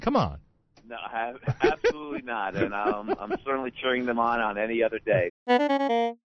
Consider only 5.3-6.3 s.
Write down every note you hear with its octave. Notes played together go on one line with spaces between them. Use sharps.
B3
D4
C#4
C#4
A#3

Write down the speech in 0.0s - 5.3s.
Come on. No, absolutely not, and um, I'm certainly cheering them on on any other day.